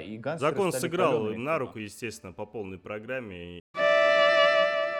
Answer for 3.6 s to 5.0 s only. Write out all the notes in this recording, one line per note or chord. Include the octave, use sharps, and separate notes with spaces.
D5 E5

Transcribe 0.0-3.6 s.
и гангстеры Закон сыграл на руку, естественно, по полной программе,